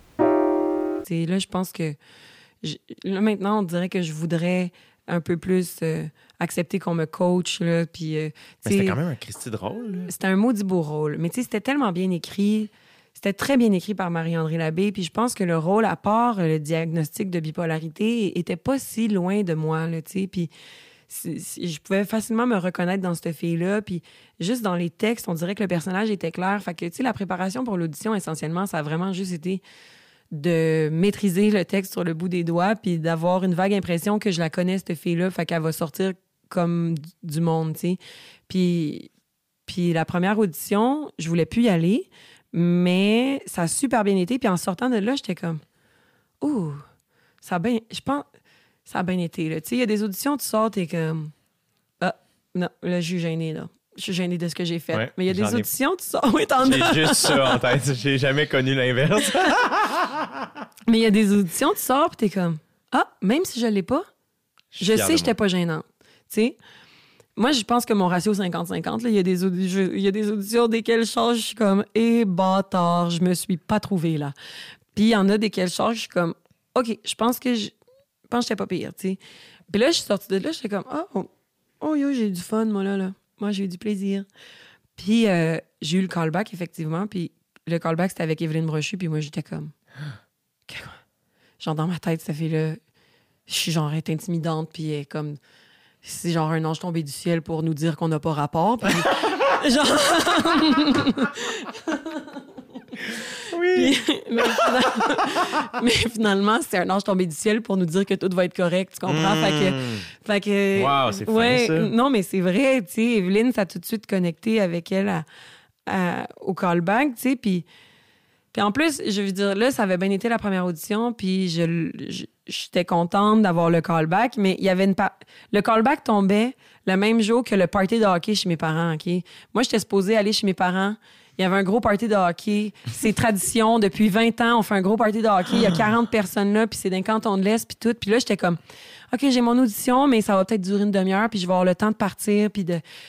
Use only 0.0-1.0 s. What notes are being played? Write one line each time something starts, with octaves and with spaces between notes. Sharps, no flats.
D#4 F4 G4 C#5 E5